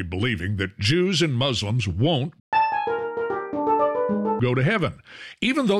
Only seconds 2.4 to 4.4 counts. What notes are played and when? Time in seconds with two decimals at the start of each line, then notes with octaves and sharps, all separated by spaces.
2.53 A5
2.72 G#5
2.87 A#4
2.99 A#4
3.17 A#4
3.30 G4
3.53 D4
3.67 A4
3.79 D5
3.95 B4
4.09 G#3
4.25 A4